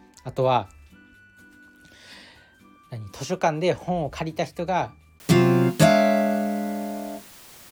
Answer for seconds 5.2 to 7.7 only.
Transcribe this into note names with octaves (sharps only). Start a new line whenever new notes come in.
C3 F#3 C4 F4
G#3 D4 C#5 D5 E5 F5